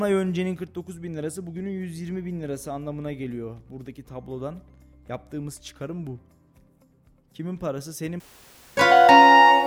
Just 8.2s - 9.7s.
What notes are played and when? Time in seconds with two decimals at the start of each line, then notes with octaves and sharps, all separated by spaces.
8.77 F4 B4 C#5
8.91 F#5
9.09 C#4 A#5